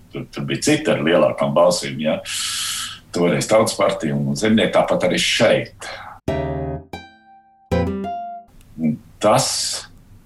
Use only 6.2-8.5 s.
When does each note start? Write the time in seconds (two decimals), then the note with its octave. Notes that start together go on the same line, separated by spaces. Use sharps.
6.28 D#2 C#3 D#4 G4 E5
6.93 G5
7.71 F2 A#2 C4 G4 B4 G5
7.87 G3
8.04 F5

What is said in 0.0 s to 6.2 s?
Tur, tur bija citi ar lielākām balsīm. Ja? Toreiz tautas partija un zemnieki tāpat arī šeit.